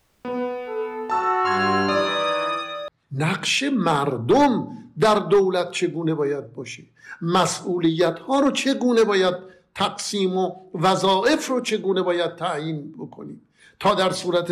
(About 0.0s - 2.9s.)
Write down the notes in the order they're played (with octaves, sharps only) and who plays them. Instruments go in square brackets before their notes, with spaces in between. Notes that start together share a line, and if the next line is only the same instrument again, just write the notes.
[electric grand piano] B3
[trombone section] A4
[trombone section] F#4 [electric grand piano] A5 E6
[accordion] G2 F6 [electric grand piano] C6 E6 G#6
[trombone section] D#3 E3 [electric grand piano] D5 [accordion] D#6